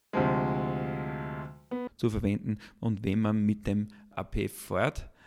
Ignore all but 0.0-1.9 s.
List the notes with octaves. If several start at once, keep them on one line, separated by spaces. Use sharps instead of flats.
D2 C3 F3 G#3
B3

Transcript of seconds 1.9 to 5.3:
zu verwenden. Und wenn man mit dem AP fährt,